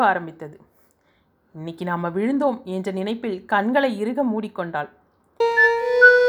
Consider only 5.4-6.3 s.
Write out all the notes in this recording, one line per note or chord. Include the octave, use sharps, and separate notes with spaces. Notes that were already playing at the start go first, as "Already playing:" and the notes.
Already playing: A#4
A6
B4
F#6